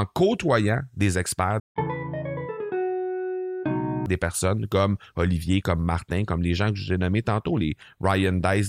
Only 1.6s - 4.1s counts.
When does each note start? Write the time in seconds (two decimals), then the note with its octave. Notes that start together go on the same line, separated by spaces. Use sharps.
1.78 E2 C#3 E3 A4
1.90 B4
2.13 D#5
2.25 C#5
2.37 B4
2.49 A4
2.60 G#4
2.72 F#4
3.66 C#2 B2 F#3 D#4